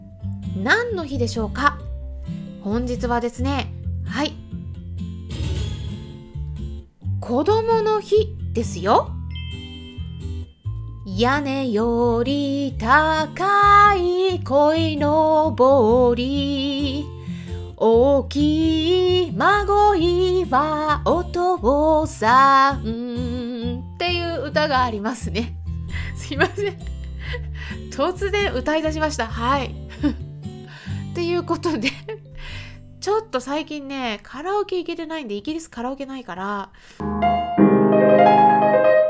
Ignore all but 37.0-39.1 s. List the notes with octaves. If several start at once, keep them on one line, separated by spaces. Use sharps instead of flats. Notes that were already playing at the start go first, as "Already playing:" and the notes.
Already playing: D#2 D#3 G#3
F5
C2 C3 D#3 G#3
D#5
C5
D#5
F5
G#5
G#5
G#5
D#5
C5
D#5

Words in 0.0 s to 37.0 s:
何の日でしょうか？本日はですねはい。子供の日ですよ。屋根より高い鯉のぼり。大きい孫いはお父さん。っていう歌がありますね。すいません。突然歌い出しました。はい。っていうことでちょっと最近ね、カラオケ行けてないんで、イギリスカラオケないから、